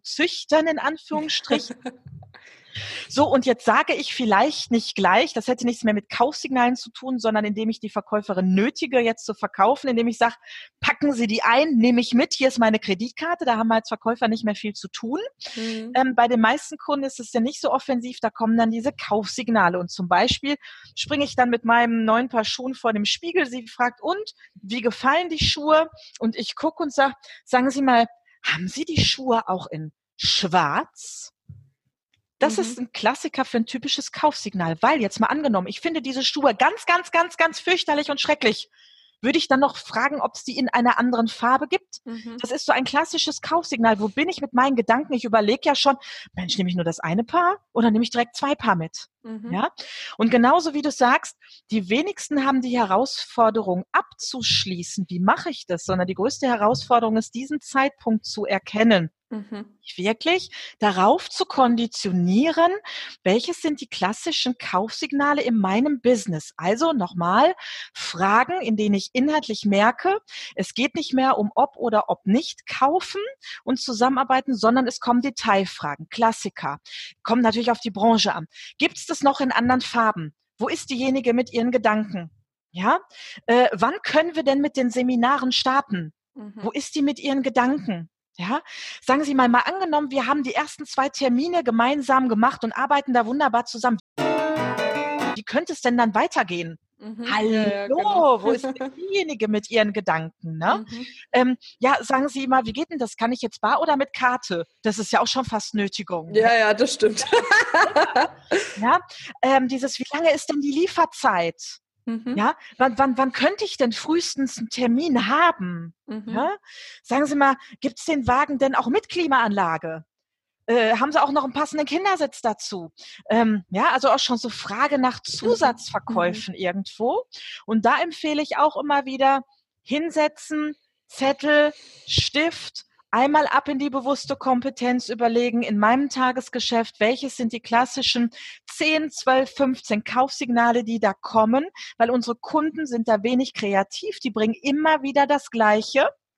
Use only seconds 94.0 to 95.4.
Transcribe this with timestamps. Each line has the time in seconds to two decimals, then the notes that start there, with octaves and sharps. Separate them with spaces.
94.18 C4 D4 D#4 F4 A4
94.38 D#4
94.56 B2 G3 A3 B3
94.77 G#3 A3 B4 D5
94.91 D4 B4
95.19 G2 F3 F#3 B3 C#4